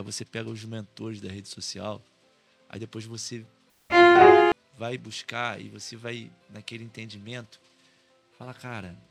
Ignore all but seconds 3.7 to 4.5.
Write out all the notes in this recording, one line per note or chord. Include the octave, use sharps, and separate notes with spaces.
F4
F#4
F4 G#4